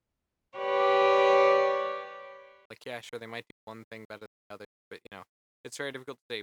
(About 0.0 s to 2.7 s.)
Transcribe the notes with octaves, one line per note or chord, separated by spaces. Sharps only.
G4 B4 C#5 D5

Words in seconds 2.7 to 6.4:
Like, yeah, sure, they might do one thing better than the other, but you know, it's very difficult to say.